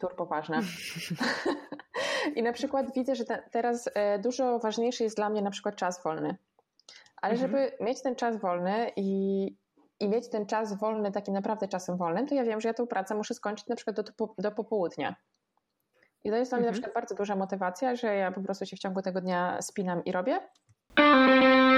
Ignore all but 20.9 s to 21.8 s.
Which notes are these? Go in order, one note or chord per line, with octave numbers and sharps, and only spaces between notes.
D4
C4
C4
C4